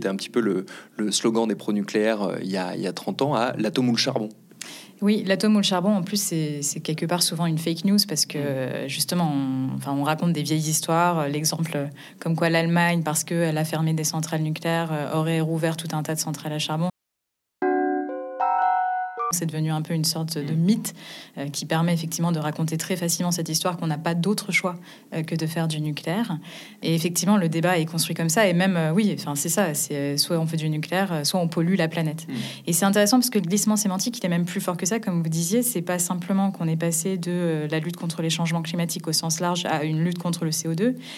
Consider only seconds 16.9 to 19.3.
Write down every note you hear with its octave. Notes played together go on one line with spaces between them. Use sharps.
C4 D4 F#4 F#5
C5
F#5 G5 A#5 B5 E6
F#5 F#6
A#4 D6 D#6